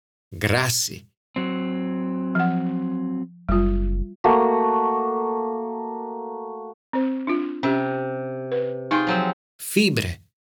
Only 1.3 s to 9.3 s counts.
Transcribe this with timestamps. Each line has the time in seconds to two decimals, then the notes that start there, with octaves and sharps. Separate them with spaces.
1.36 F#3 C4
2.35 F3 F#5
3.49 F#1 G3 F4
4.24 A3 A#3 F#4
6.93 C4 C5
7.27 D4 F4
7.63 C3 C#4 G4
8.52 B4
8.91 D#4 F4 G#4 G5 C6
9.07 F3 F#3 C4